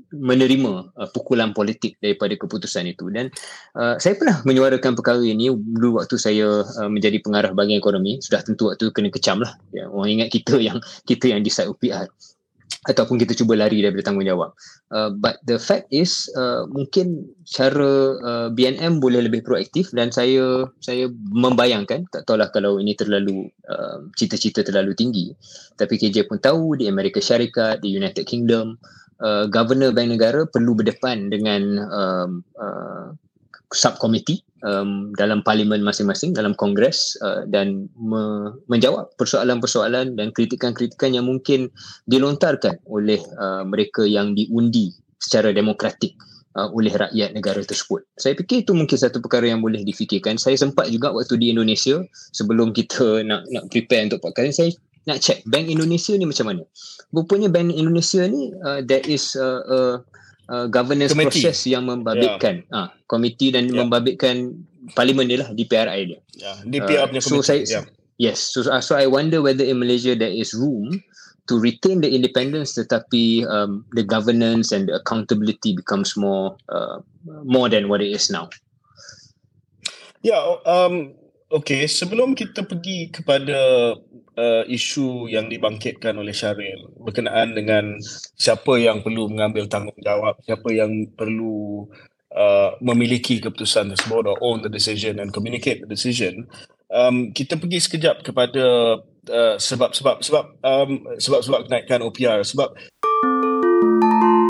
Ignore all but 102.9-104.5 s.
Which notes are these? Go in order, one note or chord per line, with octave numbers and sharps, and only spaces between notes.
A4 D6
C4
A4
F4
A3
A3 A5
A#5
F4 C6